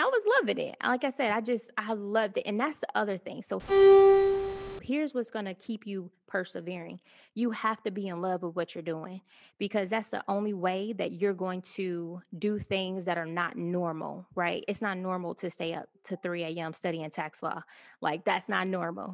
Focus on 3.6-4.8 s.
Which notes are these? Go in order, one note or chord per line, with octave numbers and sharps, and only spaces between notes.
G4